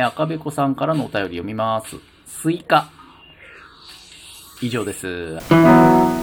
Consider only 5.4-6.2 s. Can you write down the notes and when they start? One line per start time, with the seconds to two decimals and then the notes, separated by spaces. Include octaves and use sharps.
5.51 E3
5.63 F#3 B3 E4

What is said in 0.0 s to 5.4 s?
赤べこさんからのお便り読みます。スイカ。以上です。